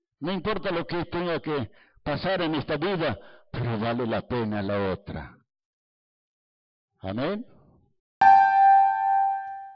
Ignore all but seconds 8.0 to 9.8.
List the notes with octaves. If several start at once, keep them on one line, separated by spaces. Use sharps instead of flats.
G5 A5